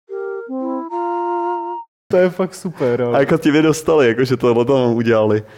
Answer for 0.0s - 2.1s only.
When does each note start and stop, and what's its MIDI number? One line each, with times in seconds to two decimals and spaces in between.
0.09 0.40 67
0.09 0.46 70
0.48 0.78 60
0.61 0.88 64
0.90 1.73 65
0.90 1.80 82